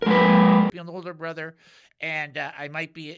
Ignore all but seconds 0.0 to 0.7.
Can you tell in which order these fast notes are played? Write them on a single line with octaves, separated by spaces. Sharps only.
A#4 G#3 B4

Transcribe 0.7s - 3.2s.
be an older brother, and uh, I might be